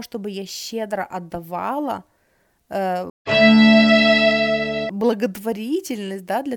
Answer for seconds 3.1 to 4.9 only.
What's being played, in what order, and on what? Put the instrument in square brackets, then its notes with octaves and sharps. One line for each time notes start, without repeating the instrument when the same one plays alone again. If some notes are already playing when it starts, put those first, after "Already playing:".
[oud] D2 D3 A3 [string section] E5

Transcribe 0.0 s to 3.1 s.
чтобы я щедро отдавала э,